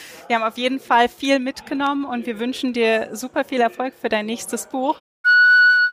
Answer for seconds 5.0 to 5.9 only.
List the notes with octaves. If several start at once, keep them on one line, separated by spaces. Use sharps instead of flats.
F#6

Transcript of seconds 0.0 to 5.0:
wir haben auf jeden Fall viel mitgenommen und wir wünschen dir super viel Erfolg für dein nächstes Buch.